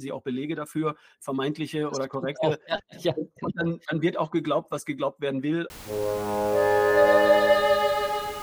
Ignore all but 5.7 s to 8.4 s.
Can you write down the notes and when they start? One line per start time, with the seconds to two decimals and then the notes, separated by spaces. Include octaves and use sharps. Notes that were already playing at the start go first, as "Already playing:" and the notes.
5.86 G#2
6.52 G#4 D5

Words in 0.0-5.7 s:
sie auch Belege dafür, vermeintliche oder korrekte. Ja, ja. Und dann, dann, wird auch geglaubt, was geglaubt werden will.